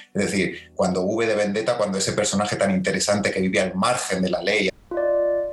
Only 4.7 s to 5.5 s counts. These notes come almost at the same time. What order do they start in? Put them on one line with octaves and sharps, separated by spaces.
F4 D#5 D5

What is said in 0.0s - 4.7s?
Es decir, cuando V de Vendetta, cuando ese personaje tan interesante que vive al margen de la ley,